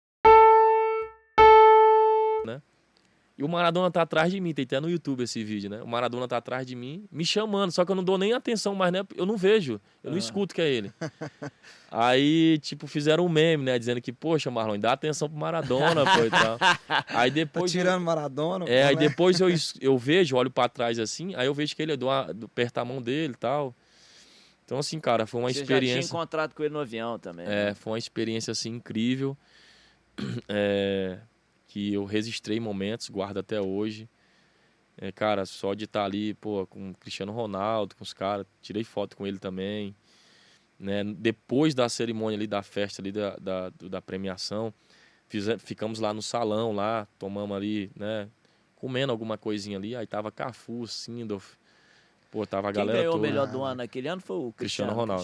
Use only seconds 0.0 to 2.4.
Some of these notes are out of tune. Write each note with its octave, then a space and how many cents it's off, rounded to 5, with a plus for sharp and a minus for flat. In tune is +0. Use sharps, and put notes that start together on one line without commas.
A4 +10
A4 -10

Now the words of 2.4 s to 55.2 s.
né? E o Maradona tá atrás de mim, tem até no YouTube esse vídeo, né? O Maradona tá atrás de mim, me chamando, só que eu não dou nem atenção mais, né? Eu não vejo, eu não Ah. escuto que é ele. Aí, tipo, fizeram um meme, né? Dizendo que, poxa, Marlon, dá atenção pro Maradona, pô, e tal. Aí Tá depois... tirando Maradona. É, aí né? depois eu, eu vejo, olho pra trás assim, aí eu vejo que ele do, do aperta a mão dele e tal. Então, assim, cara, foi uma Você já tinha experiência. encontrado com ele no avião também. É, né? foi uma experiência assim incrível. É, que eu registrei momentos, guardo até hoje. É, cara, só de estar ali, pô, com o Cristiano Ronaldo, com os caras, tirei foto com ele também. Né? Depois da cerimônia ali, da festa ali, da, da, da premiação, fize- ficamos lá no salão, lá, tomamos ali, né? Comendo alguma coisinha ali, aí tava Cafu, Sindorf, pô, tava a Quem galera ganhou o toda. melhor do ano naquele ano foi o Cristiano, Cristiano Ronaldo.